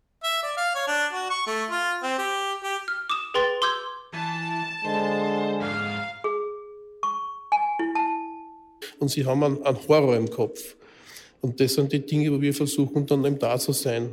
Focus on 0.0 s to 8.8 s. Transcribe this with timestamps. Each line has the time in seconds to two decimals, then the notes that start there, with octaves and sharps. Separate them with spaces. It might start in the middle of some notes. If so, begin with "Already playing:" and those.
0.24 E5
0.43 D5
0.57 F5
0.75 C#5
0.87 D4
1.13 F#4
1.30 C#6
1.47 A3
1.70 F4
2.03 C4
2.18 G4
2.64 G4
2.88 F6
3.10 D6 D#6 E7
3.34 G#4 B4 G5 C6 A6 G7
3.62 C6 D6 E6 G6 G#6
4.14 E3 A5
4.85 D3 G#3 C5
5.60 F2 G#2 F5
6.24 G#4
7.03 C#6
7.52 G#5
7.79 E4
7.95 A5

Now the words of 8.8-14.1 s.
und sie haben einen, einen Horror im Kopf. Und das sind die Dinge, wo wir versuchen, dann eben da zu sein.